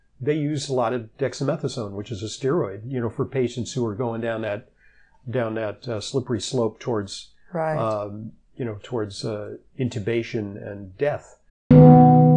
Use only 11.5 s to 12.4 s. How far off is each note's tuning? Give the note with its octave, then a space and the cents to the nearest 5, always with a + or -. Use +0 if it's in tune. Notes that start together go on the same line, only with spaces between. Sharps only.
D#3 +0 B3 +15